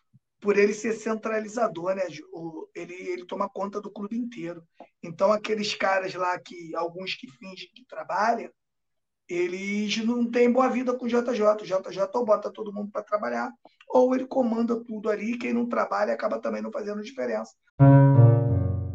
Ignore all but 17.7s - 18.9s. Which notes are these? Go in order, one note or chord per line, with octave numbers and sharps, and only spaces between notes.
C#3
A#2
F#2